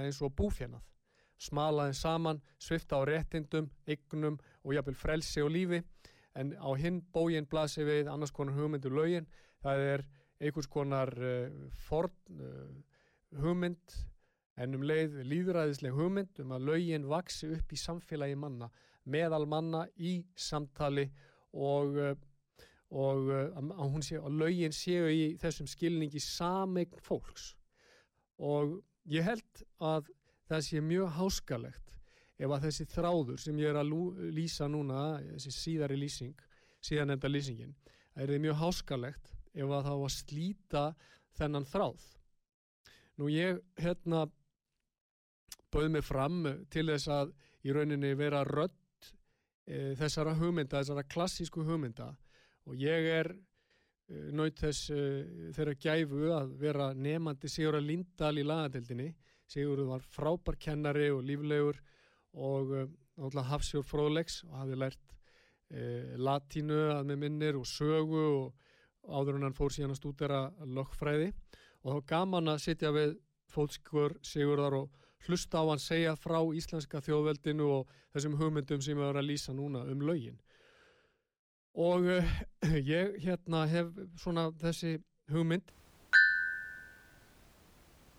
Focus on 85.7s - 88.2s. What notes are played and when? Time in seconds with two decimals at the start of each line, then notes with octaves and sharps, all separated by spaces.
86.13 F#6 G6 A6